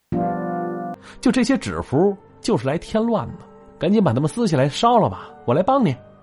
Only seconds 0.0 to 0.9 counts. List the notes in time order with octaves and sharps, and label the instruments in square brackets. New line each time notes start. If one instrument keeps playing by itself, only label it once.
[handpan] F3 G3 B3 D4 F4